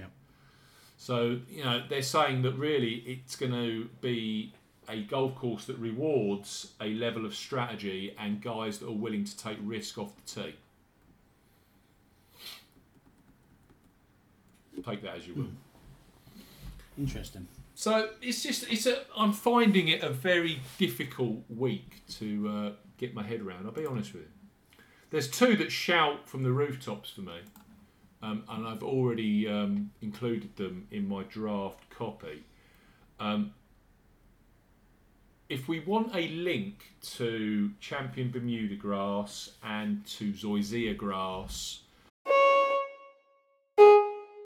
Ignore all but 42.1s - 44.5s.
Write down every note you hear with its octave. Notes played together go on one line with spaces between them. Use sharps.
C#5
G#4